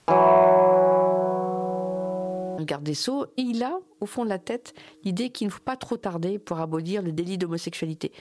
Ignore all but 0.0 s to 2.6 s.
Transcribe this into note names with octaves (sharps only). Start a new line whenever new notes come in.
E3 F#3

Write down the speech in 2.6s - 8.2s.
le garde des Sceaux, et il a au fond de la tête l'idée qu'il ne faut pas trop tarder pour abolir le délit d'homosexualité.